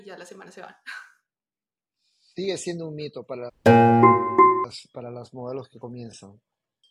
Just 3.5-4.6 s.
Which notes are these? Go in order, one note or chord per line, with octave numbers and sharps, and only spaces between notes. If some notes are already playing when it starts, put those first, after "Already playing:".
A#2 A#3 C#5
F#4
F#4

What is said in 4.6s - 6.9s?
las, para las modelos que comienzan.